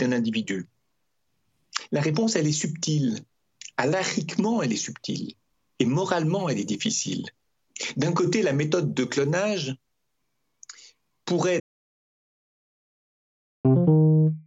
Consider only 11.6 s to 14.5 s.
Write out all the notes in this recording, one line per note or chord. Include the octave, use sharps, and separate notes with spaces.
C3
F3
D#3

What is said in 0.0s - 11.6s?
d'un individu? La réponse, elle est subtile. Alariquement, elle est subtile. Et moralement, elle est difficile. D'un côté, la méthode de clonage pourrait,